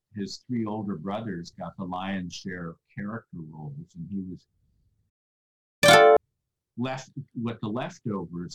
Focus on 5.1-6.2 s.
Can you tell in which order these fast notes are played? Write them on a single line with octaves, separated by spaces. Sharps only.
D5 G5 F4 F#5 A4